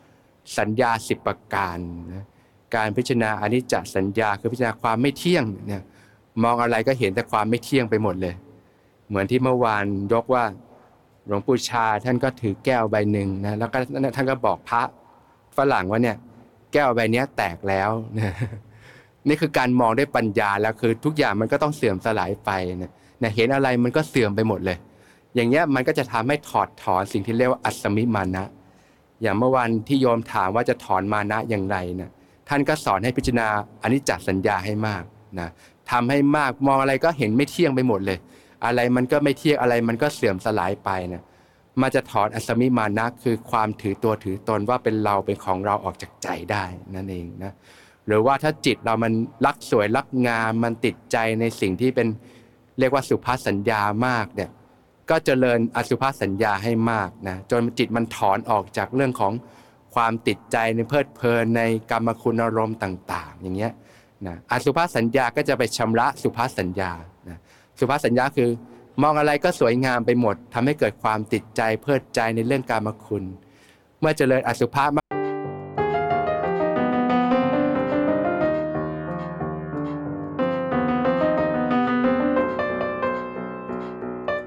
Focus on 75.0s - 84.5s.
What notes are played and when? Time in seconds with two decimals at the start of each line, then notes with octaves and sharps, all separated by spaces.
75.11 D3 G4
75.44 G1
75.77 D#2 G#4
75.94 F5
76.10 D#2 F5
76.27 D#5
76.43 F3 G4
76.60 D#4
76.76 G#1 B3
76.93 B3
77.09 F3 B3
77.31 C4
77.42 G1
77.53 D4
77.75 C2 C4
77.92 D4
78.08 C2 D#4
78.25 F4
78.41 D#2 D#4
78.75 D#2
79.07 F3
79.40 D#2
79.73 D3
80.06 G1
80.39 F3 C4
80.71 D#2 B3
80.88 B3
81.05 F3 C4
81.21 D#4
81.37 D#2 D#4
81.54 B3
81.71 C3 B3
81.87 B3
82.03 F1 C4
82.20 D4
82.36 B1 C5
82.59 D5
82.69 B1
82.81 D5
83.02 B1 C5
83.36 B1
83.69 B1
84.02 B1
84.28 D5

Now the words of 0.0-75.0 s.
สัญญาสิบประการนะการพิจารณาอนิจจสัญญาคือพิจารณาความไม่เที่ยงเนี่ยมองอะไรก็เห็นแต่ความไม่เที่ยงไปหมดเลยเหมือนที่เมื่อวานยกว่าหลวงปู่ชาท่านก็ถือแก้วใบหนึ่งนะแล้วก็ท่านก็บอกพระฝรั่งว่าเนี่ยแก้วใบนี้แตกแล้วนะนี่คือการมองด้วยปัญญาแล้วคือทุกอย่างมันก็ต้องเสื่อมสลายไปนะเห็นอะไรมันก็เสื่อมไปหมดเลยอย่างเงี้ยมันก็จะทำให้ถอดถอนสิ่งที่เรียกว่าอัศมิมานะอย่างเมื่อวันที่โยมถามว่าจะถอนมานะอย่างไรนะท่านก็สอนให้พิจารณาอนิจจสัญญาให้มากนะทำให้มากมองอะไรก็เห็นไม่เที่ยงไปหมดเลยอะไรมันก็ไม่เที่ยงอะไรมันก็เสื่อมสลายไปนะมันจะถอนอัศมิมานะคือความถือตัวถือตนว่าเป็นเราเป็นของเราออกจากใจได้นั่นเองนะหรือว่าถ้าจิตเรามันรักสวยรักงามมันติดใจในสิ่งที่เป็นเรียกว่าสุภาษสัญญามากเนี่ยก็เจริญอสุภาษสัญญาให้มากนะจนจิตมันถอนออกจากเรื่องของความติดใจในเพลิดเพลินในกรรมคุณอารมณ์ต่าง ๆ อย่างเงี้ยนะอสุภาษสัญญาก็จะไปชำระสุภาษสัญญานะสุภาษสัญญาคือมองอะไรก็สวยงามไปหมดทำให้เกิดความติดใจเพลิดใจในเรื่องกรรมคุณเมื่อเจริญอสุภะ